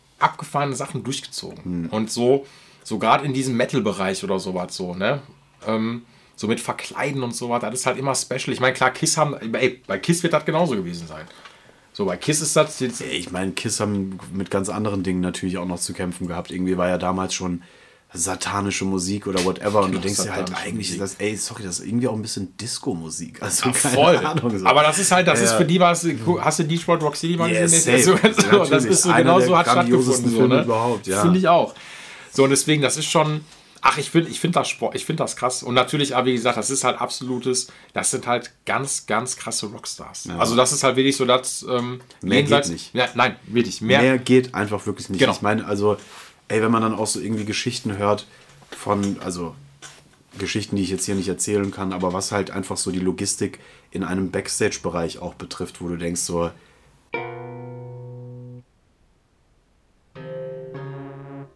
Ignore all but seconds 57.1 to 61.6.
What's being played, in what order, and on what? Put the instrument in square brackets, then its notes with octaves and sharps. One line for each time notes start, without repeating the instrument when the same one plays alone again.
[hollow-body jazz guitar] B2 B3 F4 A#4
[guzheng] C3 D#3 F3
[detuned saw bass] C#3 [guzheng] D#4 F4 C#5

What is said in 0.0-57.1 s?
abgefahrenen Sachen durchgezogen. Hm. Und so, so gerade in diesem Metal-Bereich oder sowas so, ne? Ähm, so mit Verkleiden und sowas, das ist halt immer special. Ich meine, klar, Kiss haben, ey, bei Kiss wird das genauso gewesen sein. So, bei Kiss ist das jetzt, Ich meine, Kiss haben mit ganz anderen Dingen natürlich auch noch zu kämpfen gehabt. Irgendwie war ja damals schon satanische Musik oder whatever. Und du Genau, denkst dir halt, eigentlich Musik. ist das, ey, sorry, das ist irgendwie auch ein bisschen Disco-Musik. Also keine voll. Ahnung. So. Aber das ist halt, das ist Ja. für die was. Hast du Detroit Rock City mal Yeah, gesehen? ist so, das ist so genau so hat stattgefunden. So, ne? überhaupt, ja. Finde ich auch. So, und deswegen, das ist schon. Ach, ich finde ich find das Sport, ich finde das krass. Und natürlich, aber wie gesagt, das ist halt absolutes, das sind halt ganz, ganz krasse Rockstars. Also das ist halt wirklich so, dass ähm, Mehr geht nicht. Ja, nein, wirklich. Mehr, Mehr geht einfach wirklich nicht. Genau. Ich meine, also, ey, wenn man dann auch so irgendwie Geschichten hört von, also Geschichten, die ich jetzt hier nicht erzählen kann, aber was halt einfach so die Logistik in einem Backstage-Bereich auch betrifft, wo du denkst so,